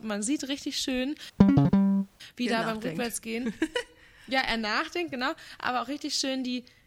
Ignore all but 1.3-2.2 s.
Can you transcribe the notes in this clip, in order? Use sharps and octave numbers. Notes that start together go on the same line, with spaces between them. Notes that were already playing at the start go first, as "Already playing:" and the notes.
G3
C#4
C#3
F3
G3